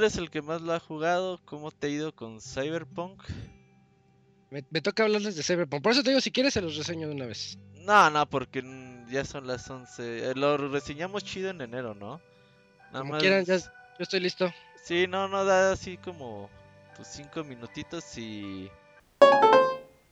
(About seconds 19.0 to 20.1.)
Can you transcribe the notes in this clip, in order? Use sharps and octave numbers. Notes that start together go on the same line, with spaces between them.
C#5
G#5
A4
C5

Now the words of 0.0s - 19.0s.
eres el que más lo ha jugado. ¿Cómo te ha ido con Cyberpunk? Me, me toca hablarles de Cyberpunk. Por eso te digo, si quieres, se los reseño de una vez. No, no, porque ya son las 11. Eh, Lo reseñamos chido en enero, ¿no? Nada Como quieran, ya, yo estoy listo. Sí, no, no da así como tus cinco minutitos y